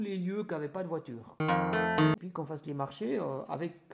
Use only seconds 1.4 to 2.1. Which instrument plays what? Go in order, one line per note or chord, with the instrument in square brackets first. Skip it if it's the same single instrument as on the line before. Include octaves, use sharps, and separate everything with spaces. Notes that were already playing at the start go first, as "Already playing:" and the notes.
Already playing: [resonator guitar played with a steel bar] D#3
F2
A3
D#3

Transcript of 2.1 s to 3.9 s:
Puis qu'on fasse les marchés euh, avec,